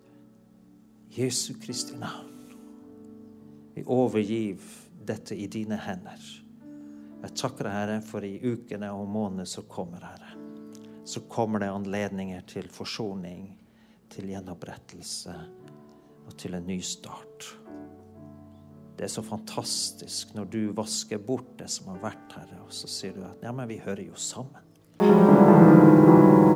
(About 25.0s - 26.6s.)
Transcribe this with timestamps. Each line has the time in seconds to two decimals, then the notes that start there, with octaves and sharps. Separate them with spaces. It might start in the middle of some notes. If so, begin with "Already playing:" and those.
Already playing: F#3 G#3
25.09 F3 G3
25.28 D3 E3
25.48 D#3 F3
25.59 E3
25.67 D#3 F3
25.97 G3
26.06 E3 F#3